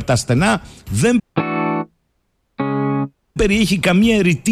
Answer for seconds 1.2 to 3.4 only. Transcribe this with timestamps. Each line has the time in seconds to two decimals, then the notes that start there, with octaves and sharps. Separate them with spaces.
1.37 E3 A3 D4 F#4 A4
2.60 C#3 G#3 C#4